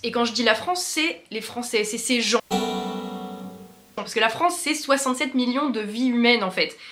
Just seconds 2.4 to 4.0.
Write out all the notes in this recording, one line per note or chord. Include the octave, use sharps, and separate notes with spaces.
F#2 G3 A3 B3 F#4 D6